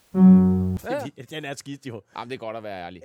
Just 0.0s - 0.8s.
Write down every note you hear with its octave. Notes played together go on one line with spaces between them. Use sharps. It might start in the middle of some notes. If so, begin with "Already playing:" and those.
F#2 F#3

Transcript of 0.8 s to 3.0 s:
Fordi, den er skidt jo. Jamen, det er godt at være ærlig.